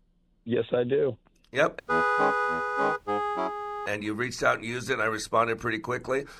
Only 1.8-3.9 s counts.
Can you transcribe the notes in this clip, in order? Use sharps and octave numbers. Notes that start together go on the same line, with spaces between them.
E2 G#4 B4
D#3 G#3 C#4
E2
D#3 G#3 C#4
G#2 G#4
F#3 C#4 E4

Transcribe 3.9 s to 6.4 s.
And you reached out and used it. And I responded pretty quickly.